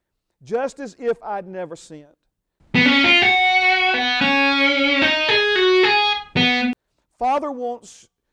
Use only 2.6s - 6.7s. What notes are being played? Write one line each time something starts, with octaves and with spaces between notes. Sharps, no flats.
B3
C#4
F4
F#4
B3
C#4
D#4
G#4
F#4
G#4
B3